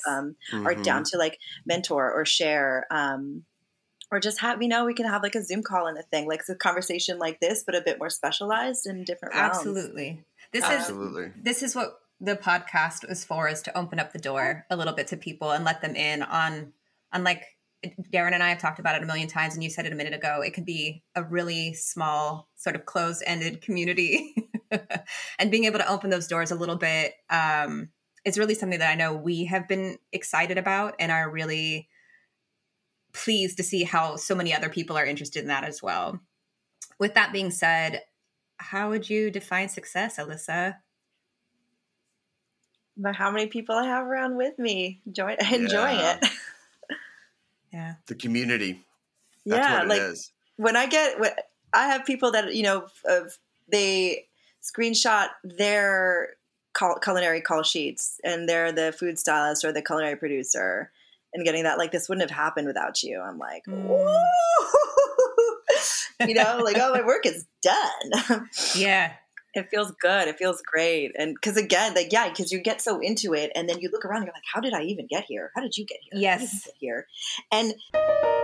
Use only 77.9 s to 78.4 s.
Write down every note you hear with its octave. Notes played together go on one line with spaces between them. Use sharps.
D#5
D5
A#4